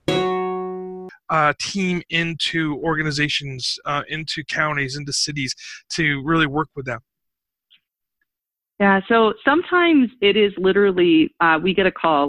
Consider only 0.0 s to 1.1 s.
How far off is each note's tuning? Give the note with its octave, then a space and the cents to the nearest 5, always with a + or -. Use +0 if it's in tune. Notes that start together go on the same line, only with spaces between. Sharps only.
F#3 +0 C#5 +0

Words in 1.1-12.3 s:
uh, team into organizations, uh, into counties, into cities to really work with them? Yeah, so sometimes it is literally uh, we get a call.